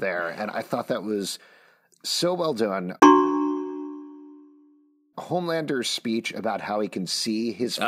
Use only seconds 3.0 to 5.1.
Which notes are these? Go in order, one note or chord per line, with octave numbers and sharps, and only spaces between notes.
D4 F#4 A#5 C6 C#6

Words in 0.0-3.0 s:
there. And I thought that was so well done.